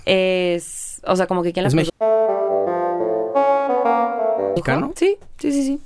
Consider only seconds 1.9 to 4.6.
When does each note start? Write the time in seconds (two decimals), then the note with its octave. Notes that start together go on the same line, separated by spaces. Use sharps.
2.01 A3
2.28 G3
2.50 G2
2.66 F3
2.99 A2
3.35 C#4
3.69 B3
3.85 A#3
4.18 A3
4.38 G2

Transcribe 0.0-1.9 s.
Es, o sea, como que quién la ¿Es produjo?